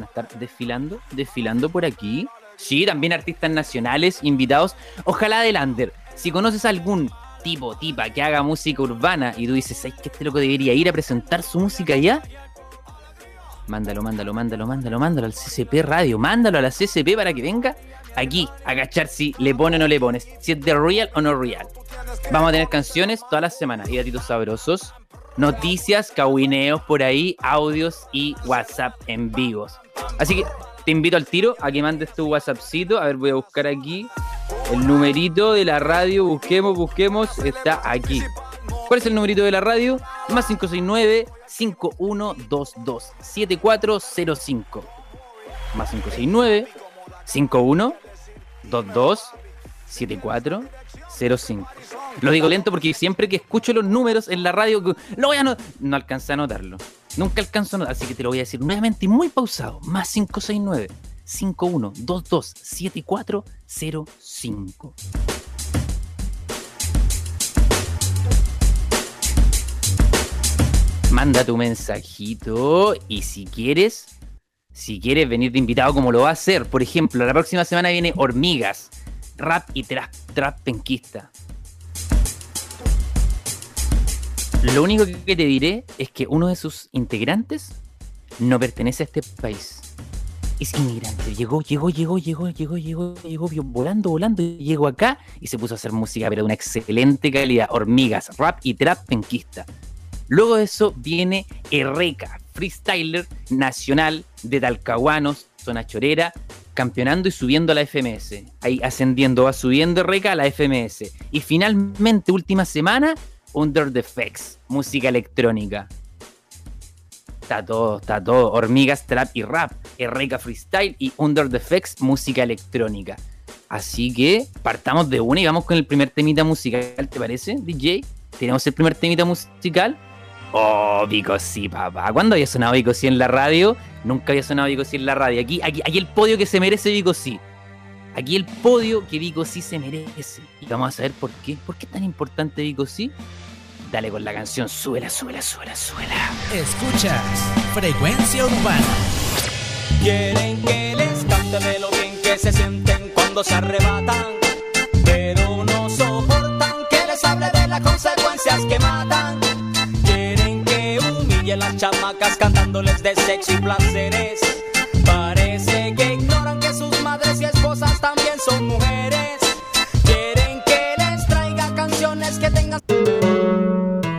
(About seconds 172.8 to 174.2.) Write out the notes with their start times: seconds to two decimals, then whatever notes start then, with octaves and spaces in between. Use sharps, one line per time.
172.89 G#3 A#3
173.05 G3 A3
173.22 F#3 G#3
174.03 E3